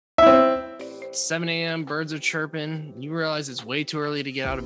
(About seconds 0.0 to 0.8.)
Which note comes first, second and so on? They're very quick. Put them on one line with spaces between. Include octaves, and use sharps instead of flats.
E5 E4 C4